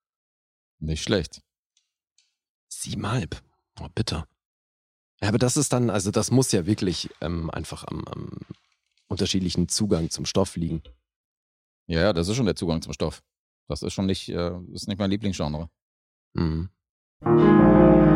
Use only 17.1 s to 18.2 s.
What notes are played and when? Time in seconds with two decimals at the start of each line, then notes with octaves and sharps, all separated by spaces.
17.26 A#2 D#3
17.42 G#3
17.58 A#1
17.75 A#1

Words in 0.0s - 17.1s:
Nicht schlecht. Siebenhalb. Oh, bitter. Ja, aber das ist dann, also das muss ja wirklich ähm, einfach am, am unterschiedlichen Zugang zum Stoff liegen. Ja, ja, das ist schon der Zugang zum Stoff. Das ist schon nicht, äh, ist nicht mein Lieblingsgenre. Mhm.